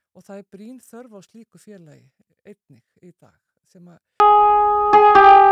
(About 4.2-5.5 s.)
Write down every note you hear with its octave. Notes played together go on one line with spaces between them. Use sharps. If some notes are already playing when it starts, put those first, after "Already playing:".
Already playing: G#4
G#4
G4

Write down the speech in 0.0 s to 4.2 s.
Og það er brín þörf á slíku félagi einnig í dag sem að